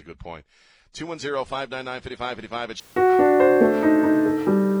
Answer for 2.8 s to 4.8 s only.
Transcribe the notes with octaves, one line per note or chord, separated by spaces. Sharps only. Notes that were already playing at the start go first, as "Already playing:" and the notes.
F#4
D4
C5
A3
D#4
D#4
A4
G3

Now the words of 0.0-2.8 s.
a good point. 210-599-5555. It's